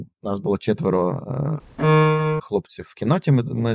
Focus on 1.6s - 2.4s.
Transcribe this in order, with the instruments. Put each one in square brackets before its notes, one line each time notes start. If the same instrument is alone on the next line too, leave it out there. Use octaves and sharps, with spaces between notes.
[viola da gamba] D#3